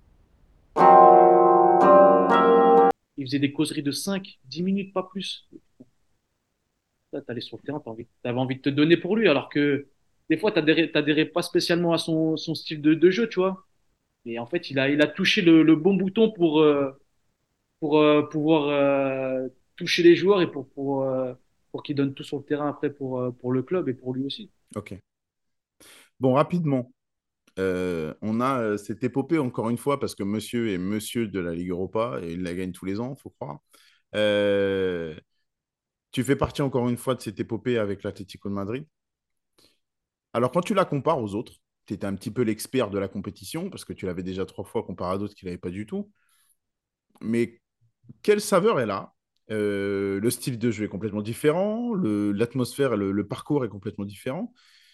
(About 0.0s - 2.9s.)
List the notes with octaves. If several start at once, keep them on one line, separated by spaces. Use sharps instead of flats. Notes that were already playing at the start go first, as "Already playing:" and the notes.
D#3 F3 F#3 C4
F#2 G3 C4 B4
A#3 A#4 E5
A#3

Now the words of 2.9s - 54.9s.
Il faisait des causeries de 5, 10 minutes, pas plus. Là, t'allais sur le terrain, t'avais envie, avais envie de te donner pour lui, alors que des fois, t'adhérais pas spécialement à son, style de, jeu, tu vois. Mais en fait, il a, il touché le, bon bouton pour, euh, pour euh, pouvoir euh, toucher les joueurs et pour, pour, pour qu'ils donnent tout sur le terrain après pour, pour le club et pour lui aussi. Ok. Bon, rapidement, on a cette épopée encore une fois parce que monsieur est monsieur de la Ligue Europa et il la gagne tous les ans, faut croire. Tu fais partie encore une fois de cette épopée avec l'Atlético de Madrid? Alors, quand tu la compares aux autres, tu étais un petit peu l'expert de la compétition parce que tu l'avais déjà trois fois comparé à d'autres qui ne l'avaient pas du tout. Mais quelle saveur elle a? Euh, Le style de jeu est complètement différent, l'atmosphère, le, le, parcours est complètement différent.